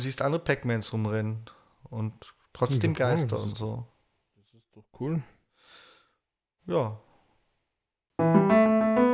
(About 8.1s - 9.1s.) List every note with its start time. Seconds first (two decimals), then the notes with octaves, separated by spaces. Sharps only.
8.19 E3
8.34 G3
8.50 A3
8.65 A3
8.81 A3
8.96 B3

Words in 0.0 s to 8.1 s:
siehst andere Pac-Mans rumrennen und trotzdem ja, Geister und so. Das ist doch cool. Ja.